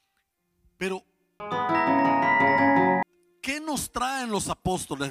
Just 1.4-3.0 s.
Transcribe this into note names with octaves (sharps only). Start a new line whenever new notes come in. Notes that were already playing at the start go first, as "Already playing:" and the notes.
Already playing: G#3
B3 D#6
E4
A#5 A#6
C#3
A#5 A#6
G#3
A#3 B5 B6
C#3
A#6
C#3 G#5 G#6
F#3